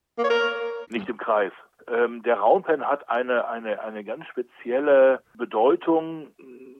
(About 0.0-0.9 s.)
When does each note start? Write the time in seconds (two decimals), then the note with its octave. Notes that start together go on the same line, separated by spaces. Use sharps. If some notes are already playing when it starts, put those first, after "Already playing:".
0.18 A#3
0.24 C#5
0.30 A#4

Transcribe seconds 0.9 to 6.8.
nicht im Kreis. Ähm, der Roundpen hat eine, eine, eine ganz spezielle Bedeutung